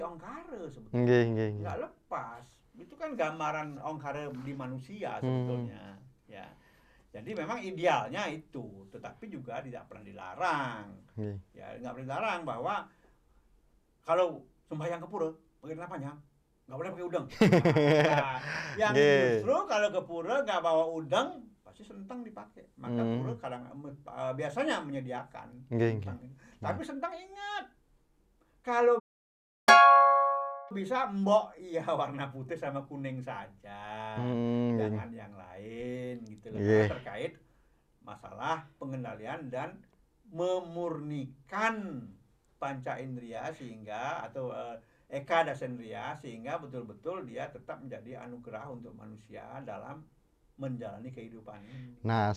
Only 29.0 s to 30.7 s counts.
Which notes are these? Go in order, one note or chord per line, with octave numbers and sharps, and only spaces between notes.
C#5 F5 G#5 C#6